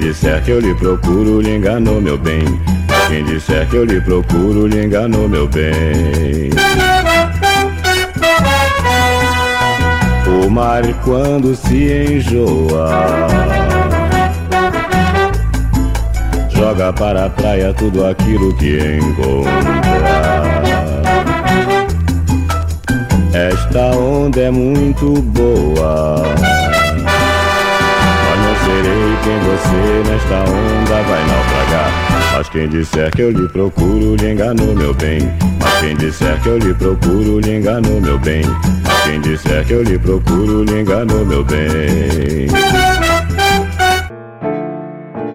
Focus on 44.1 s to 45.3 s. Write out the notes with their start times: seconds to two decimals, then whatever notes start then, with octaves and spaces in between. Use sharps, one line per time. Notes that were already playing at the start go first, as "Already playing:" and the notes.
Already playing: A#2 A3
44.41 D3 F3 A3 E4 A4
45.15 A#2 A3 D4